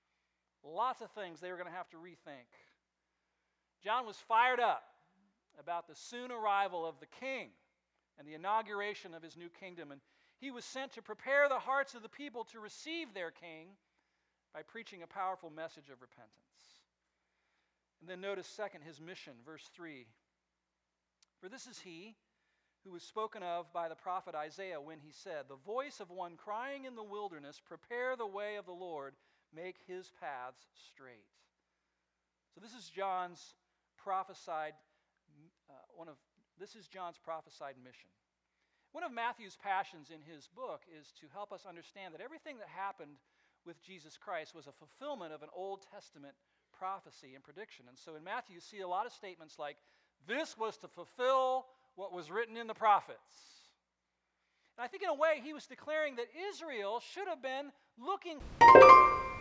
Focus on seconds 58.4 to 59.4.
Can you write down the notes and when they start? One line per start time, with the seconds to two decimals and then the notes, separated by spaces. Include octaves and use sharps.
58.61 A#5
58.68 C6
58.75 C5
58.82 D6
58.89 C6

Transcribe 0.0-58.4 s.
Lots of things they were going to have to rethink. John was fired up about the soon arrival of the king and the inauguration of his new kingdom. And he was sent to prepare the hearts of the people to receive their king by preaching a powerful message of repentance. And then notice, second, his mission, verse 3. For this is he who was spoken of by the prophet Isaiah when he said, The voice of one crying in the wilderness, Prepare the way of the Lord, make his paths straight. So this is John's prophesied, uh, one of, this is John's prophesied mission. One of Matthew's passions in his book is to help us understand that everything that happened with Jesus Christ was a fulfillment of an Old Testament prophecy and prediction. And so in Matthew, you see a lot of statements like, this was to fulfill what was written in the prophets. And I think, in a way, he was declaring that Israel should have been looking